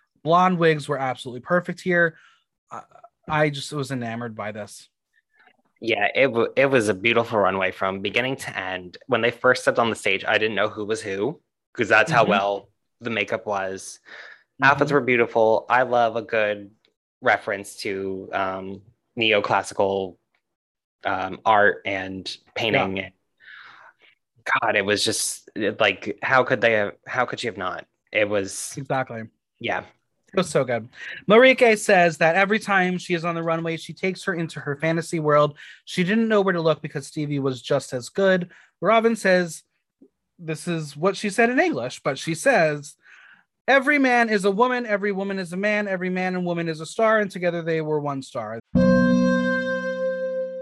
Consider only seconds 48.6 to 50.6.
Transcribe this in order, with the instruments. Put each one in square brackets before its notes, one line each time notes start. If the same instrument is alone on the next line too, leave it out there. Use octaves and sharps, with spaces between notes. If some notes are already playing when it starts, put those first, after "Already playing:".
[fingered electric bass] F#3 B3 [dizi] C5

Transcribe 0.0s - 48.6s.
Blonde wigs were absolutely perfect here. I just was enamored by this. Yeah, it w- it was a beautiful runway from beginning to end. When they first stepped on the stage, I didn't know who was who because that's how mm-hmm. well the makeup was. Mm-hmm. Outfits were beautiful. I love a good reference to um, neoclassical um, art and painting. Yeah. God, it was just like how could they have? How could she have not? It was exactly. Yeah, it was so good. Marieke says that every time she is on the runway, she takes her into her fantasy world. She didn't know where to look because Stevie was just as good. Robin says, this is what she said in English, but she says, every man is a woman, every woman is a man, every man and woman is a star, and together they were one star.